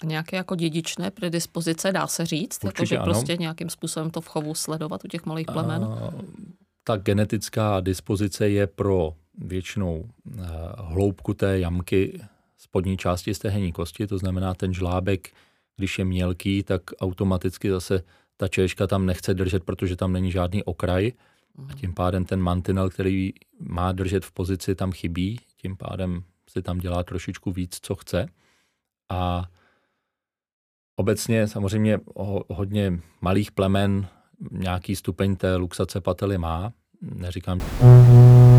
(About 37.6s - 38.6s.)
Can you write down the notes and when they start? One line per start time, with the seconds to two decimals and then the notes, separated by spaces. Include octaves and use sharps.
37.80 B2
38.09 B2